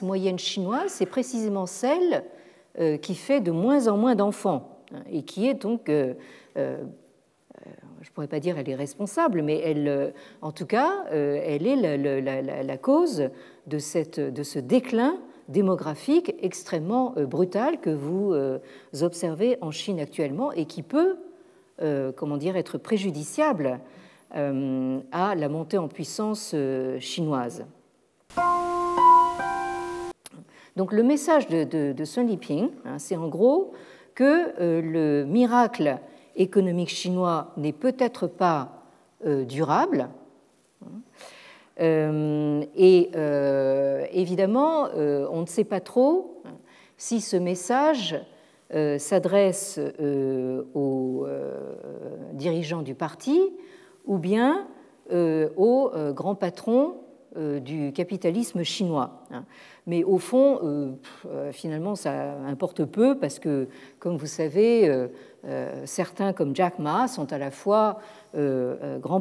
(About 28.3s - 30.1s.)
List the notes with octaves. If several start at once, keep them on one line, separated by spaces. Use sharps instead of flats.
F4
B5
G5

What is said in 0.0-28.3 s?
moyenne chinoise, c'est précisément celle euh, qui fait de moins en moins d'enfants hein, et qui est donc, je ne pourrais pas dire elle est responsable, mais elle, en tout cas, elle est la, cause de, cette, de, ce déclin démographique extrêmement brutal que vous observez en Chine actuellement et qui peut, comment dire, être préjudiciable à la montée en puissance chinoise.